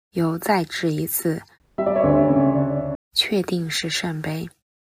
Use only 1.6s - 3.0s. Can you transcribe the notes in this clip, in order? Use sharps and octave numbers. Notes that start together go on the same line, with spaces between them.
G3 E5
D5
C#5 E5
D2
C#3
D4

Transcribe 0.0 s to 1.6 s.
又再制一次，